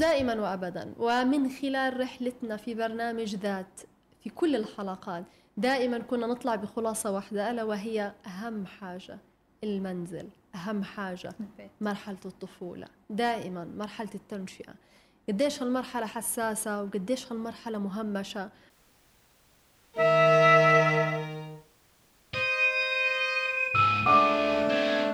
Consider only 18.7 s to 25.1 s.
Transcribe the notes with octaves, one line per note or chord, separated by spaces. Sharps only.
D#3 A#4 E5
C5 D#5 D#7
C#2 G#2 E6
C#2 G#3 A3 D4 F#5 D6
B3 C4 G#6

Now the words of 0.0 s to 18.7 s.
دائما وأبدا ومن خلال رحلتنا في برنامج ذات في كل الحلقات دائما كنا نطلع بخلاصة واحدة ألا وهي أهم حاجة المنزل أهم حاجة. مرحلة الطفولة. دائما مرحلة التنشئة. قديش هالمرحلة حساسة وقديش هالمرحلة مهمشة